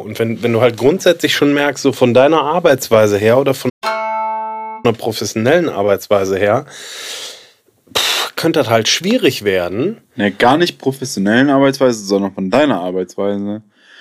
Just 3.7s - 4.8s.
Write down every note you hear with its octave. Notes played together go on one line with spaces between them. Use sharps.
A3 A4 E6 F6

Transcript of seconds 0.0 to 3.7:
Und wenn, wenn du halt grundsätzlich schon merkst, so von deiner Arbeitsweise her oder von